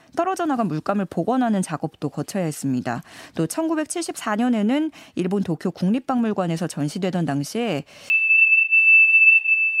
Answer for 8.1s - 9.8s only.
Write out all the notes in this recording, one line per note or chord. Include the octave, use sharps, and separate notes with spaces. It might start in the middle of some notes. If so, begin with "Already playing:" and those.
Already playing: E7
E7
E7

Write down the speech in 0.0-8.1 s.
떨어져 나간 물감을 복원하는 작업도 거쳐야 했습니다. 또 1974년에는 일본 도쿄 국립박물관에서 전시되던 당시에